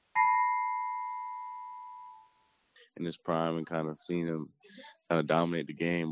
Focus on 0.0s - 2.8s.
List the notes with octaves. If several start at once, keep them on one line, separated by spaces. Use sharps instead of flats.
A5 B5 A#6 C7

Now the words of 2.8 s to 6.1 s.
in his prime and kind of seen him kind of dominate the game.